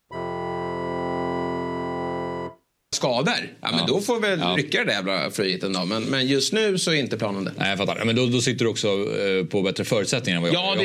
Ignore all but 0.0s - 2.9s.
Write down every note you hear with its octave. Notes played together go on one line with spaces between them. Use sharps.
F2 C3 B5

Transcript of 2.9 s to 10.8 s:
skador. Ja, men Ja. då får vi väl Ja. rycka det där jävla friheten då. Men, men just nu så är inte planen det. Nej, jag fattar. Men då, då sitter du också eh, på bättre förutsättningar än vad jag Ja, det